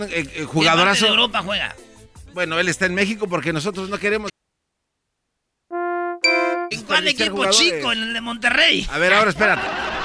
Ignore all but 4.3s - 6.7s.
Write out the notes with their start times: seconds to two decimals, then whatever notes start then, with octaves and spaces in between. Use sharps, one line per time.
5.72 F4
6.24 E4 F4 C5 D7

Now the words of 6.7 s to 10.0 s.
¿En cuál equipo jugadores. chico? En el de Monterrey. A ver, ahora espérate.